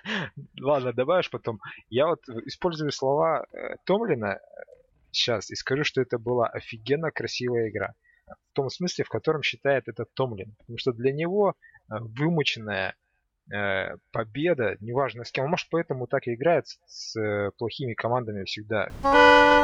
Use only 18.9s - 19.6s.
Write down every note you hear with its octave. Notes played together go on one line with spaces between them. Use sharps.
C#4
D4 B4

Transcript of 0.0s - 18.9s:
Ладно, добавишь потом. Я вот использую слова э, Томлина сейчас и скажу, что это была офигенно красивая игра. В том смысле, в котором считает это Томлин. Потому что для него э, вымученная э, победа, неважно с кем, может поэтому так и играет с, э, плохими командами всегда,